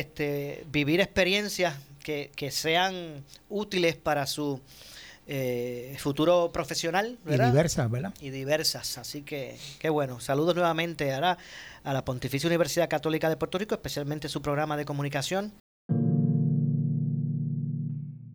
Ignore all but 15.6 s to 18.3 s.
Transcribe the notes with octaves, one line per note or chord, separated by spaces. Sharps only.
A#2 D3 E3 F#3 A#3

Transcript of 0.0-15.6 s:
Este, vivir experiencias que, sean útiles para su eh, futuro profesional. Y diversas, ¿verdad? Y diversas. Así que, qué bueno. Saludos nuevamente ahora a la Pontificia Universidad Católica de Puerto Rico, especialmente su programa de comunicación.